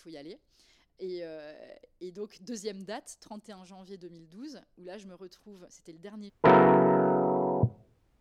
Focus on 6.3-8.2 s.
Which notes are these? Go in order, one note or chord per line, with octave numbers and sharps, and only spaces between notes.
C#3 F#3 B3 E4 A4 A#4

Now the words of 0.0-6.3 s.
faut y aller. Et, et, donc, deuxième date, 31 janvier 2012, où là, je me retrouve, c'était le dernier